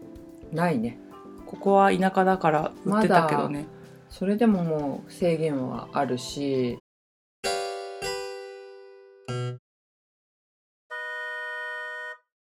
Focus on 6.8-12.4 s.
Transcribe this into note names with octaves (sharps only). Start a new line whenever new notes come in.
G4 B4 C#5 D5 F5 G5
G4 B4 B5
B2
B4 D#5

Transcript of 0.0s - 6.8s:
ないね。ここは田舎だから売ってたけどね、それでももう制限はあるし。